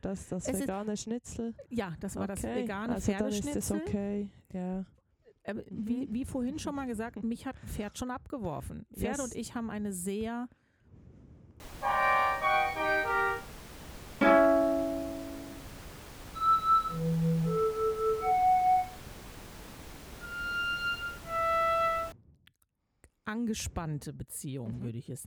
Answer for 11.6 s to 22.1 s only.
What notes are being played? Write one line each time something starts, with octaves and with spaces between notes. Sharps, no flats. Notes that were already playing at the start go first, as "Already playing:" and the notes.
G#3 B3 C#5 D5 G5 A#5
F#4 B4 D#5 G5 C#6
D#4 G4 G5
G4 A#4
C#4 E4
E6
E3
A4
F#5
F6
E5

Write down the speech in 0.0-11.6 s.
das das Es ist- vegane Schnitzel? Ja, das war das Okay, vegane also dann ist es okay. Ja. Äh, wie, wie vorhin schon mal gesagt, mich hat ein Pferd schon abgeworfen. Pferd Yes. und ich haben eine sehr